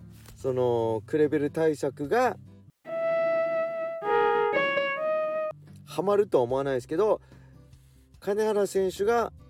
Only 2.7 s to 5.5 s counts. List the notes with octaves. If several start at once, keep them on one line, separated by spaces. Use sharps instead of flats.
E5
G#4 A#4
C#5
D#5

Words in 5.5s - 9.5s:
ハマるとは思わないですけど金原選手が